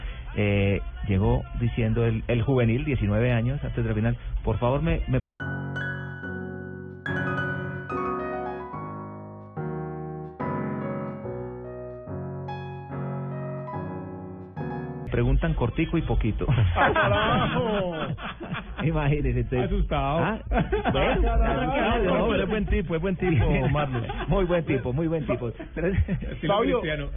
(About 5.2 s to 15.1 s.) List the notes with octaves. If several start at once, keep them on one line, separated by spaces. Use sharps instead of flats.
F#1 F#2 C#3 F#6
F#6
G#6
F#1 F#2 F#3 B3 F#6
G#1 F#2 C#3 G#6
F#6
D#6
F#6
C#2 C#3 F#3 B3 D#6
C#6
D#6
D#5
F#5
G#5
B5
G#1 G#2 D#3 C#6
D#2 D#3 F#3
F#1 F#2 D#3 G#3 B3 B5
C#5
B1 B2 B3
D#5
F#1 F#2 C#3 F#3
G#5
F#1 F#2 C#3
D#5
B5
G#1 F#2 D#3 G#5
D#2 C#3 F#3 B3 G#5
G#5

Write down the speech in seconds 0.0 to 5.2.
eh, llegó diciendo el, el juvenil, 19 años, antes del final, por favor me, me